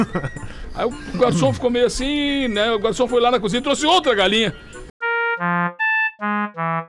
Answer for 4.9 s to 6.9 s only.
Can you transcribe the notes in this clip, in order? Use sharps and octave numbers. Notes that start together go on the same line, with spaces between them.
A#4
F3
A5
G#3
E3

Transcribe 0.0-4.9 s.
Aí o garçom ficou meio assim, né? O garçom foi lá na cozinha e trouxe outra galinha.